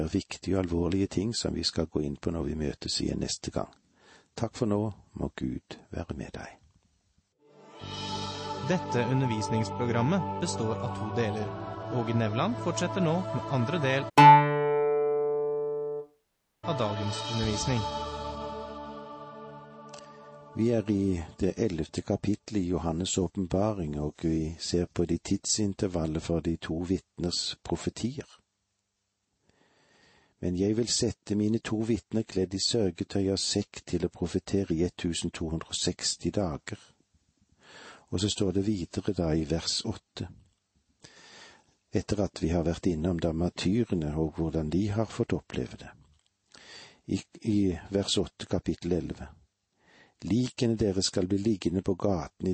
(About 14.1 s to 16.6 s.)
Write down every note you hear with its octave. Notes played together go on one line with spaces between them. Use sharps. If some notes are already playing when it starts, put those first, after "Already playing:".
D3 A5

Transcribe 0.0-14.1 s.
er viktige og alvorlige ting som vi skal gå inn på når vi møtes igjen neste gang. Takk for nå, må Gud være med deg. Dette undervisningsprogrammet består av to deler. Åge Nevland fortsetter nå med andre del